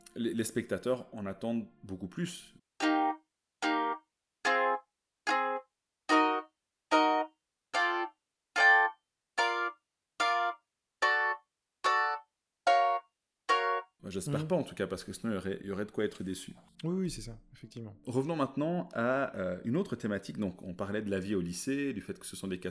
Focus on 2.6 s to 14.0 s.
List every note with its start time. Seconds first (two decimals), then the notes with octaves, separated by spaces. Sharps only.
2.80 A#3 D#4 G4
3.62 A#3 D#4 G4
4.45 C4 F4 G#4
5.27 C4 F4 G#4
6.09 D#4 F#4 A#4 D#5
6.91 D#4 F#4 A#4 D#5
7.74 F4 A4 D5 G5
8.56 F4 A4 D5 G5
9.38 F4 A#4 D5 F5
10.20 F4 A#4 D5 F5
11.02 F#4 A4 D5
11.84 F#4 A4 D5
12.67 F#4 A#4 C#5 F5
13.49 F#4 A#4 C#5 F5